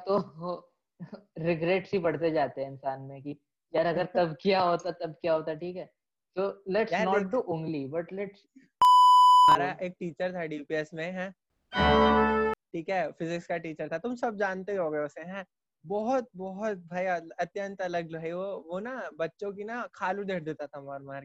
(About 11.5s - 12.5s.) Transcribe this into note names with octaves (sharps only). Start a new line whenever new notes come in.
D2 A3 C#4 F#5 B5 G6
A4